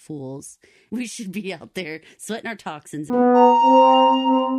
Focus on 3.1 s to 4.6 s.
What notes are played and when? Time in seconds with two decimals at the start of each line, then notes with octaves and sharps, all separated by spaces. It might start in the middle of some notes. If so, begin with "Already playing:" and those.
Already playing: B3
3.33 A#5
3.63 C4
4.23 C4